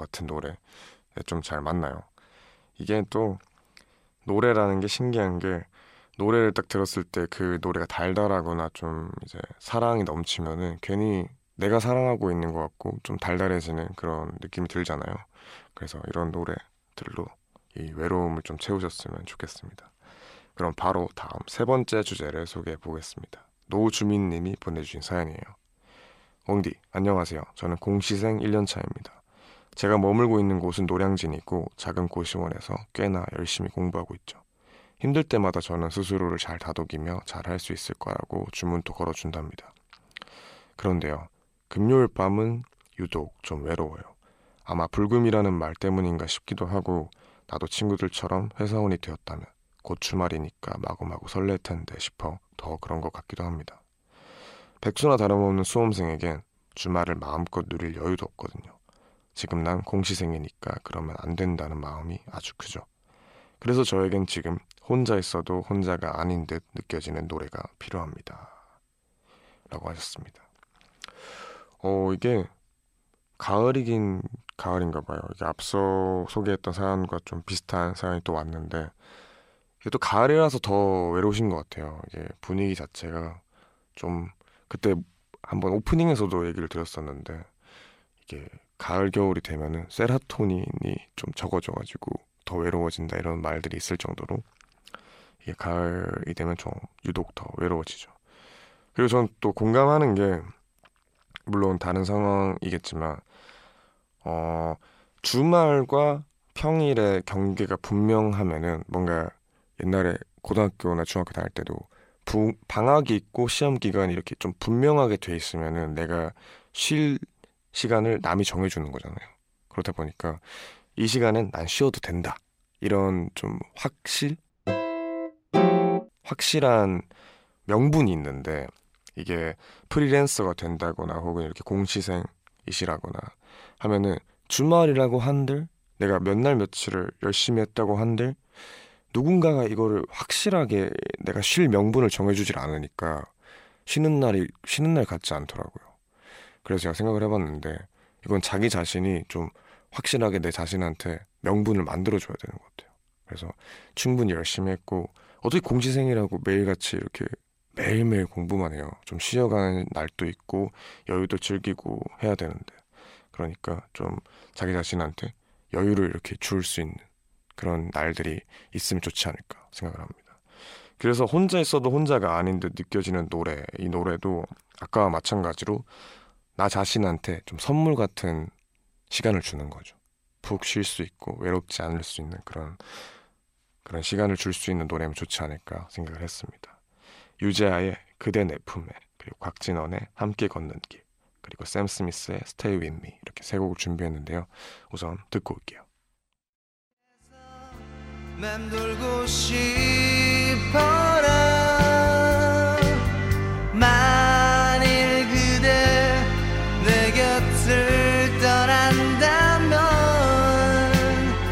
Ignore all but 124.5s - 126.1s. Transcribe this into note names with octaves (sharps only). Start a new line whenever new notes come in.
E4 C5 E5
F3 F#3 A3 E4 G4 C#5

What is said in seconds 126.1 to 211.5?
확실한 명분이 있는데 이게 프리랜서가 된다거나 혹은 이렇게 공시생이시라거나 하면은 주말이라고 한들 내가 몇날 며칠을 열심히 했다고 한들 누군가가 이거를 확실하게 내가 쉴 명분을 정해주질 않으니까 쉬는 날이 쉬는 날 같지 않더라고요. 그래서 제가 생각을 해봤는데 이건 자기 자신이 좀 확실하게 내 자신한테 명분을 만들어줘야 되는 것 같아요. 그래서 충분히 열심히 했고 어떻게 공시생이라고 매일같이 이렇게 매일매일 공부만 해요. 좀 쉬어가는 날도 있고 여유도 즐기고 해야 되는데 그러니까 좀 자기 자신한테 여유를 이렇게 줄수 있는 그런 날들이 있으면 좋지 않을까 생각을 합니다. 그래서 혼자 있어도 혼자가 아닌 듯 느껴지는 노래 이 노래도 아까와 마찬가지로 나 자신한테 좀 선물 같은 시간을 주는 거죠. 푹쉴수 있고 외롭지 않을 수 있는 그런 그런 시간을 줄수 있는 노래면 좋지 않을까 생각을 했습니다. 유재하의 그대 내 품에 그리고 곽진원의 함께 걷는 길 그리고 샘 스미스의 Stay With Me 이렇게 세 곡을 준비했는데요. 우선 듣고 올게요. 맴돌고 싶어라